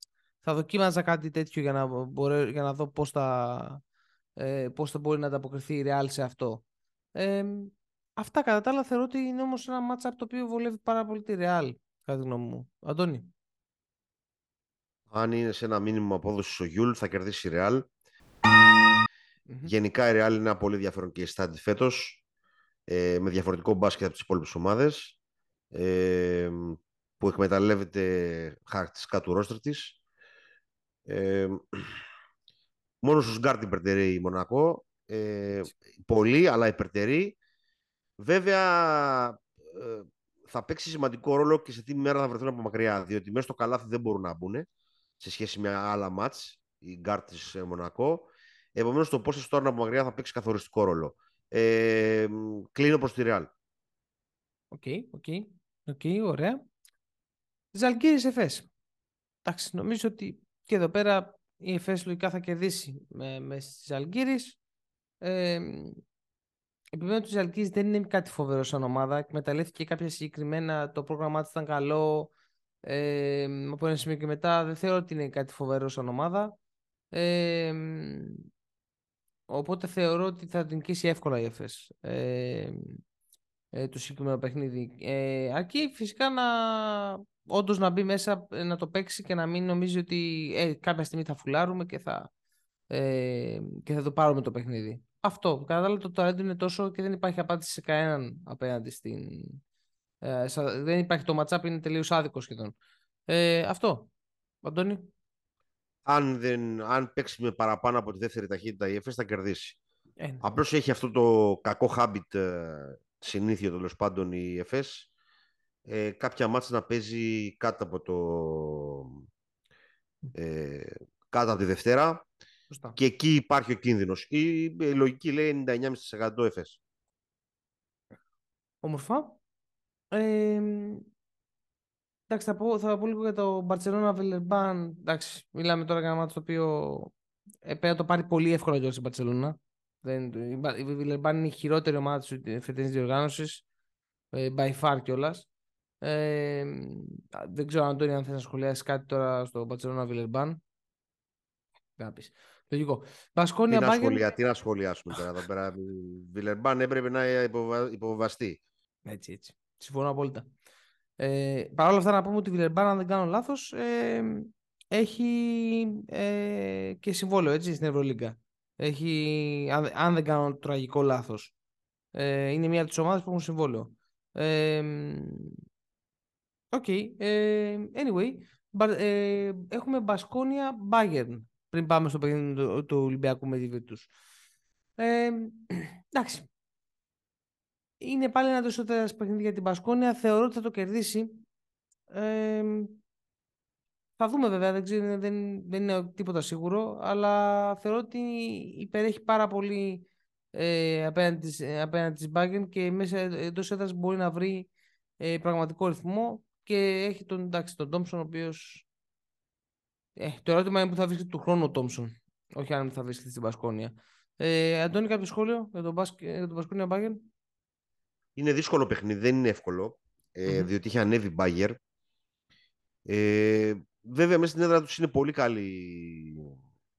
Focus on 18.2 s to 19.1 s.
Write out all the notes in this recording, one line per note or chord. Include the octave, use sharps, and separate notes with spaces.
A2 A#5 D#6 A#6